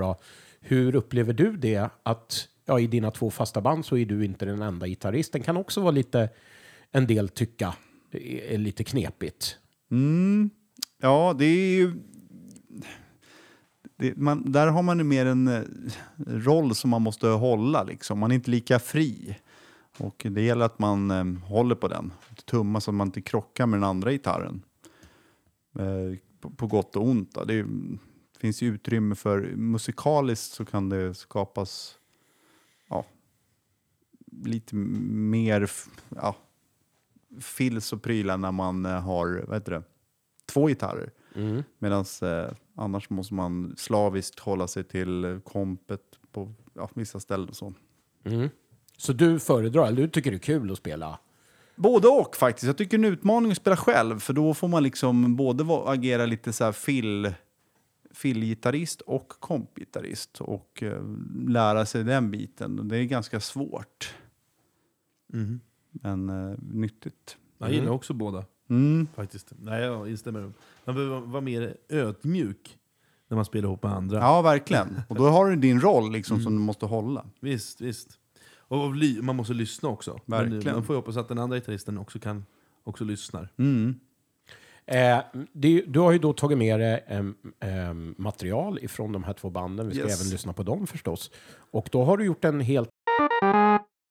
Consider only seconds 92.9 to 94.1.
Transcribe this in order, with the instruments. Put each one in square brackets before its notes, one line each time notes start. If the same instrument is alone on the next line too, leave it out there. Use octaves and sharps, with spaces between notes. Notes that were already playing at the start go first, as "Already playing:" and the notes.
[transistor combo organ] A#4
D4
A#4
G3
G#3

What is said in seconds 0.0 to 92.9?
då. Hur upplever du det att ja, i dina två fasta band så är du inte den enda gitarristen? Kan också vara lite, en del tycka, är är lite knepigt. Mm. Ja, det är ju... Det, man, där har man ju mer en eh, roll som man måste hålla liksom. Man är inte lika fri. Och det gäller att man eh, håller på den. Tumma så att man inte krockar med den andra gitarren. Eh, på, på gott och ont. Då. Det är, finns ju utrymme för musikaliskt så kan det skapas ja, lite mer ja, fills och prylar när man eh, har vad heter det, två gitarrer. Medan eh, annars måste man slaviskt hålla sig till kompet på ja, vissa ställen. Och så. Så du föredrar, eller du tycker det är kul att spela? Både och faktiskt. Jag tycker en utmaning att spela själv. För då får man liksom både agera lite så här fill, fillgitarrist och kompgitarrist. Och eh, lära sig den biten. Det är ganska svårt. Men eh, nyttigt. Jag gillar också båda. Mm. Faktiskt. Nej, jag instämmer. Man behöver vara mer ödmjuk när man spelar ihop med andra. Ja, verkligen. Och då har du din roll liksom som du måste hålla. Visst, visst. Och man måste lyssna också. Men Verkligen. man får ju hoppas att den andra gitarristen också kan också lyssnar. Eh, det, du har ju då tagit med dig em, material ifrån de här två banden. Vi ska Yes. även lyssna på dem förstås. Och då har du gjort en helt